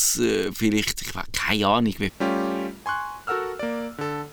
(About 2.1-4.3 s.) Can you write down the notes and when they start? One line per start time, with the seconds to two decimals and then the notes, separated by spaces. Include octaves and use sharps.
2.20 G3 A3 C#4 F4 G4
2.86 G#5 C6 C#6 F#6
3.27 F#4 A4 A#4 F#5 E6 F6
3.59 A#3 D5
3.98 D3 A4